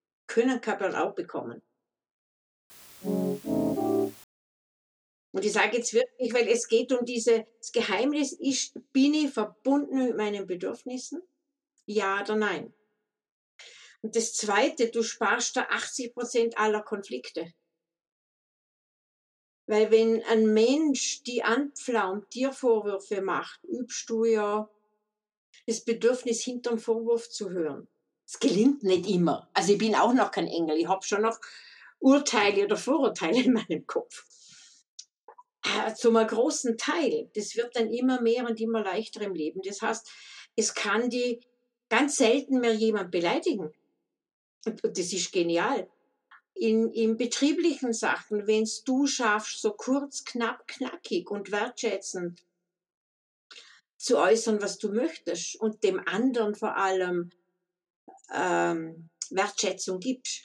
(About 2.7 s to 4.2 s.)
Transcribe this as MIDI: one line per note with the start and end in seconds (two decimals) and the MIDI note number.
3.04 3.32 49
3.04 3.32 54
3.04 3.32 56
3.46 3.75 40
3.46 3.75 48
3.46 3.75 57
3.46 3.75 60
3.46 3.75 61
3.46 3.75 63
3.75 4.04 45
3.75 4.04 62
3.75 4.04 64
3.75 4.04 66
3.75 4.04 67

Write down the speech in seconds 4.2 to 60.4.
Und ich sage jetzt wirklich, weil es geht um diese, das Geheimnis ist, bin ich verbunden mit meinen Bedürfnissen? Ja oder nein? Und das Zweite, du sparst da 80 Prozent aller Konflikte. Weil wenn ein Mensch die anpflaumt, dir Vorwürfe macht, übst du ja das Bedürfnis, hinterm Vorwurf zu hören. Es gelingt nicht immer. Also ich bin auch noch kein Engel. Ich habe schon noch Urteile oder Vorurteile in meinem Kopf. Zum großen Teil. Das wird dann immer mehr und immer leichter im Leben. Das heißt, es kann die ganz selten mehr jemand beleidigen. Und, und das ist genial. In, in betrieblichen Sachen, wenn's du schaffst, so kurz, knapp, knackig und wertschätzend zu äußern, was du möchtest und dem anderen vor allem ähm, Wertschätzung gibst.